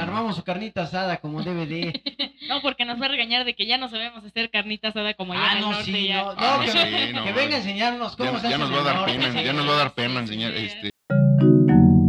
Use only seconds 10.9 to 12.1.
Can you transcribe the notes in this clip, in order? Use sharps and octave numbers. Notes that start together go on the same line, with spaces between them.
C#3 E3 G3
D#3 G3 B3 D#4 F#4
F2 D3 F#3 A#3 D#4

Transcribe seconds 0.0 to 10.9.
armamos su carnita asada como debe de. No, porque nos va a regañar de que ya no sabemos hacer carnita asada como ah, en el no, norte. sí, ya. no, no, Ah, que, sí, no, que venga a enseñarnos cómo Ya, se hace ya nos va a dar norte, pena, ya nos va a dar pena enseñar, sí, este,